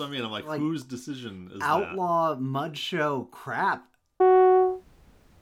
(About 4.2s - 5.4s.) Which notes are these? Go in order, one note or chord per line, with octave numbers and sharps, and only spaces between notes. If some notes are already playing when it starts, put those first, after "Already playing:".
Already playing: F#4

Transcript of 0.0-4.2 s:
what I mean. I'm like, like whose decision is outlaw mud show crap,